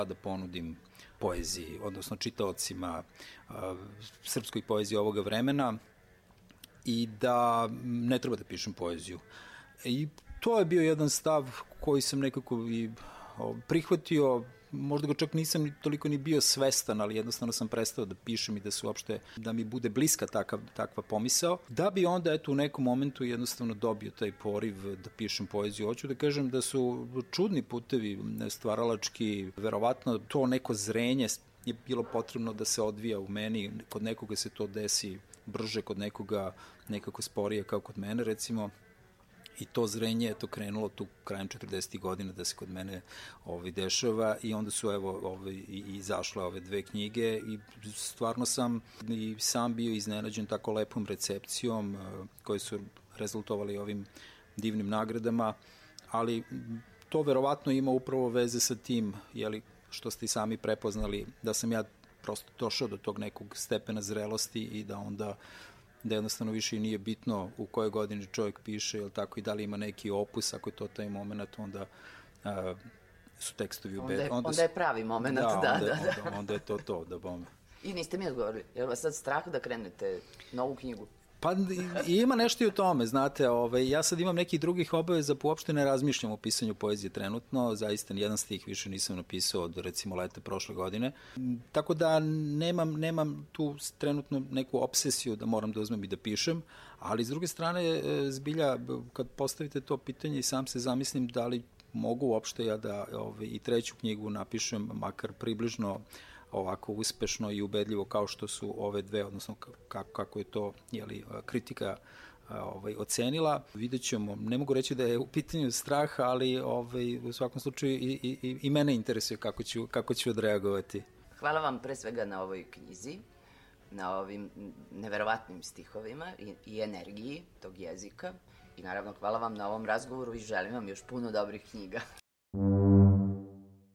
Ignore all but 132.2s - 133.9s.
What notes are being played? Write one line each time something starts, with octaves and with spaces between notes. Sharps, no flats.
G2